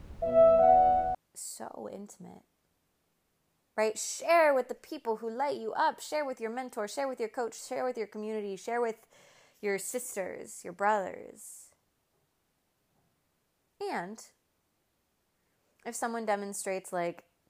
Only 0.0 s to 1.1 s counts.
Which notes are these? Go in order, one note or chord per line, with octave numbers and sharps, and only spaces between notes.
B2 F#3 B3 B4 E5
E2 E3 B3 D5 F#5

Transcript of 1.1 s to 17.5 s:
so intimate. Right? Share with the people who light you up. Share with your mentor. Share with your coach. Share with your community. Share with your sisters, your brothers. And if someone demonstrates like